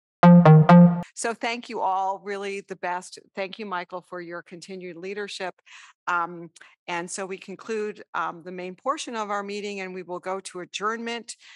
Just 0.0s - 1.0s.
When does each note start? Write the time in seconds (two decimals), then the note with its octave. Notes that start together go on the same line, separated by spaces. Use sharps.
0.23 F3
0.45 D#3
0.69 F3